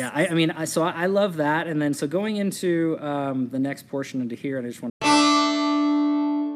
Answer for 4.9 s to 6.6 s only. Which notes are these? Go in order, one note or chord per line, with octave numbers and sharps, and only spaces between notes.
A3 D4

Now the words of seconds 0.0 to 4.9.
Yeah, I, I mean, I, so I, I love that. And then, so going into um, the next portion into here, and I just want